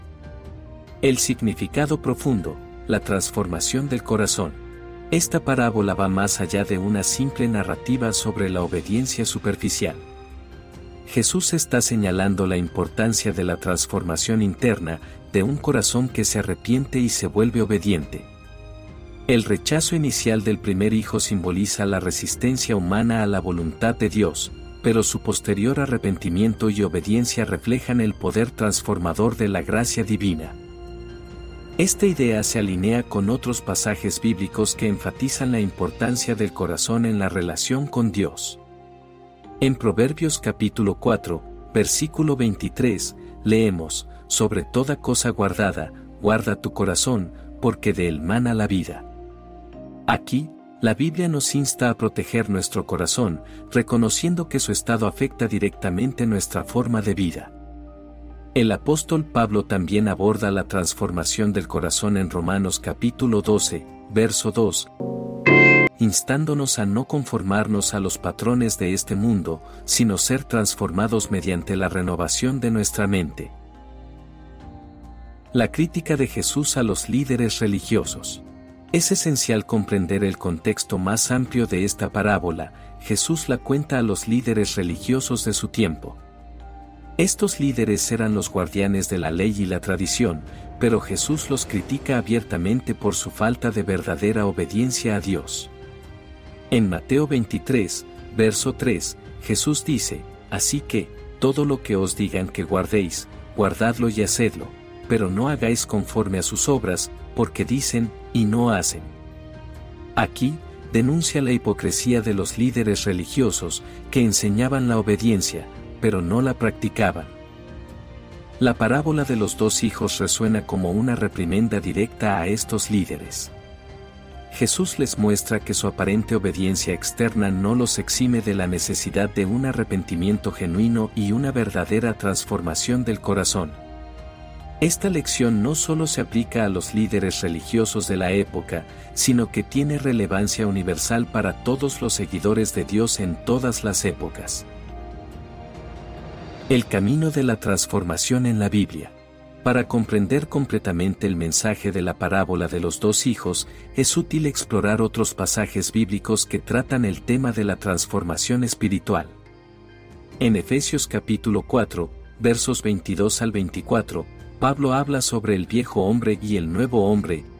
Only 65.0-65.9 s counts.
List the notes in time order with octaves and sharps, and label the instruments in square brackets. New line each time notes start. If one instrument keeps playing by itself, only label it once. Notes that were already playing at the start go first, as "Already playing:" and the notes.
Already playing: [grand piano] C3 F#3 A#3
[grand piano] C#3 F3 A3 D#4 F#4 [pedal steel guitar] C5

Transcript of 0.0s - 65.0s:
El significado profundo, la transformación del corazón. Esta parábola va más allá de una simple narrativa sobre la obediencia superficial. Jesús está señalando la importancia de la transformación interna de un corazón que se arrepiente y se vuelve obediente. El rechazo inicial del primer hijo simboliza la resistencia humana a la voluntad de Dios, pero su posterior arrepentimiento y obediencia reflejan el poder transformador de la gracia divina. Esta idea se alinea con otros pasajes bíblicos que enfatizan la importancia del corazón en la relación con Dios. En Proverbios capítulo 4, versículo 23, leemos, sobre toda cosa guardada, guarda tu corazón, porque de él mana la vida. Aquí, la Biblia nos insta a proteger nuestro corazón, reconociendo que su estado afecta directamente nuestra forma de vida. El apóstol Pablo también aborda la transformación del corazón en Romanos capítulo 12, verso 2,